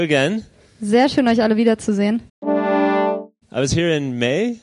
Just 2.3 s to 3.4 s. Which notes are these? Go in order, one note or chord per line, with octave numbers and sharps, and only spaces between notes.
G3 A3 D4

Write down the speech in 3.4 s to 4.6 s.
I was here in May,